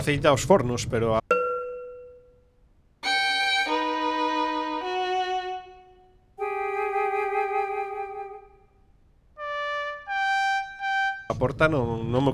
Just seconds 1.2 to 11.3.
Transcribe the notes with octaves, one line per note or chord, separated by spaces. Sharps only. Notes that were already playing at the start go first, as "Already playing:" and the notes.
B4
G5 C#7
D#4 B4
F#4
G4 G#4 G5
D5
G5
G5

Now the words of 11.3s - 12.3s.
a porta non, non me